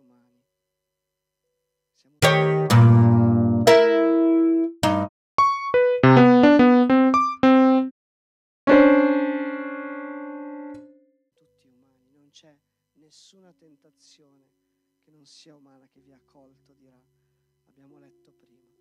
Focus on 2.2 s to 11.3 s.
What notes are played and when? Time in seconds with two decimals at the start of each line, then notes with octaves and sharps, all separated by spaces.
2.22 D#3 G4 C#5
2.70 G2 A#2
3.67 E4 A#4 E5
4.83 G2 D#4
5.38 C#6
5.74 B4
6.03 C3
6.17 B3
6.43 D4
6.59 B3
6.90 C4
7.14 D6
7.43 C4
8.67 C#4 D4 C5